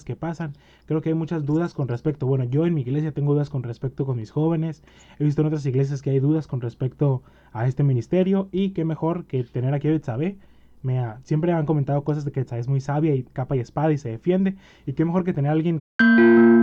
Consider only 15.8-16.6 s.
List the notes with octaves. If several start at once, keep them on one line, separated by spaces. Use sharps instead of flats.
A#3 G6
F4
A#3